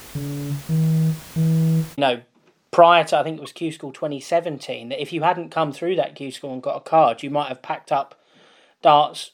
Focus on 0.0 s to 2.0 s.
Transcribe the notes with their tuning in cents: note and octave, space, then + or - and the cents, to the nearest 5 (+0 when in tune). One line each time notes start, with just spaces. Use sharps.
D3 -45
D#3 +45
E3 -35